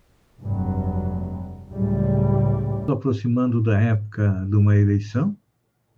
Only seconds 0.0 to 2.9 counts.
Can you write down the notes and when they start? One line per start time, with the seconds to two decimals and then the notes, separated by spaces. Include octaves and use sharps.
0.41 F1 G2 F#3
1.71 C#2 F#2 A2 G3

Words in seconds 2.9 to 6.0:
aproximando da época de uma eleição,